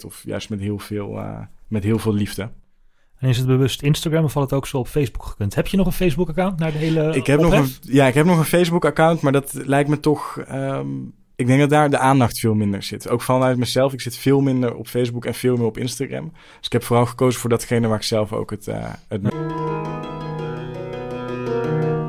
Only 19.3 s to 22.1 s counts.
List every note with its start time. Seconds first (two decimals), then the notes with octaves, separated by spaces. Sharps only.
19.31 D#3 E4
19.49 D#3
19.58 A#4
19.67 G#3
19.85 B3 D#5
20.03 D#3 E5
20.21 D#3 G#5
20.39 B2 A#4
20.57 B2
20.74 F#3
20.93 B3
21.11 B2
21.28 B2
21.46 A#3 A#4
21.64 D#3
21.82 A#3